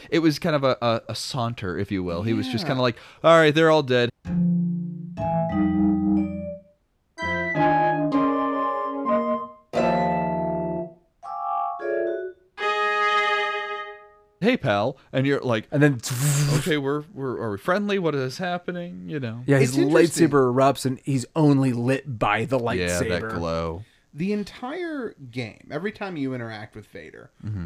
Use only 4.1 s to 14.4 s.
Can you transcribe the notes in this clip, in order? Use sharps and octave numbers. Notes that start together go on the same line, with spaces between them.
D3 F3
A2 E3 E5 G#5
F2 G3 D#4
D5
F2 E4 G6 B6
D#3 D4 F4 D#5 G#5
C#4 G#4 A#4 D5 C6
A#3 D#5 C6
D#2 F3 E5
F5 G5 G#5 C#6 D6 E6
F4 G#4 A4 C#5 D5 E5
F#4
G#4 D#5